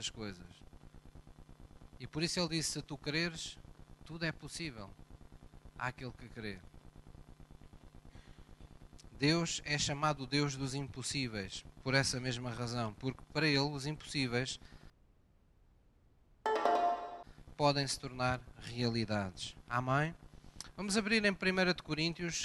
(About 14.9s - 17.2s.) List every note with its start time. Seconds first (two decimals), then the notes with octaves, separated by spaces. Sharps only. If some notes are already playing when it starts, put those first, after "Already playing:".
16.46 A4
16.56 E3
16.65 F3
16.75 F4